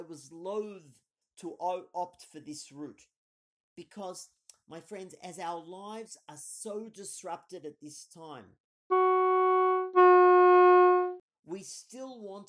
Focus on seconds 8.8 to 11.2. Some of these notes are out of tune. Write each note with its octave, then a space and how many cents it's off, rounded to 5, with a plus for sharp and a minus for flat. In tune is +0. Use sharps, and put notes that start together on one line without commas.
F#4 +5
F#4 -40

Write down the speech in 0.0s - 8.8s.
was loath to opt for this route because, my friends, as our lives are so disrupted at this time,